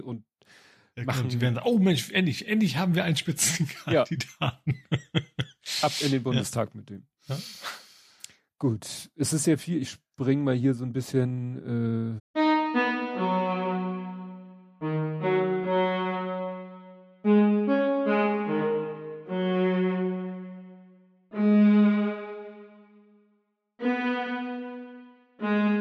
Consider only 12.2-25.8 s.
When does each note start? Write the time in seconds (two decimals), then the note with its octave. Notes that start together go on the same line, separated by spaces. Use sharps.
12.36 D#4
12.76 B3
13.17 F#3
14.81 D#3
15.21 F#3
15.63 F#3
17.26 G#3
17.67 C#4
18.07 G#3
18.48 D#3
19.30 F#3
21.34 G#3
23.79 B3
25.43 G#3